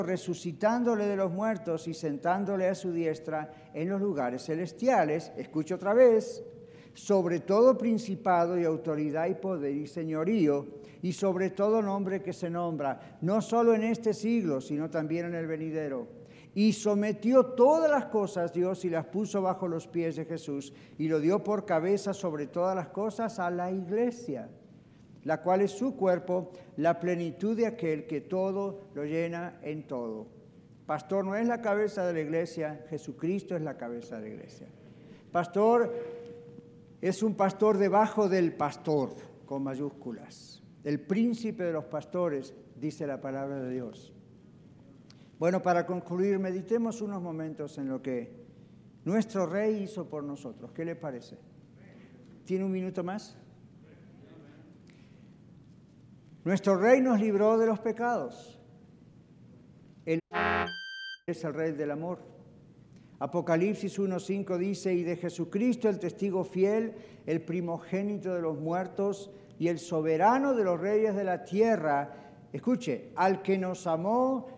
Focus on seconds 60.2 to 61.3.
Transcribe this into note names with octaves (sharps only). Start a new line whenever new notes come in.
F2 F3 G#3
G6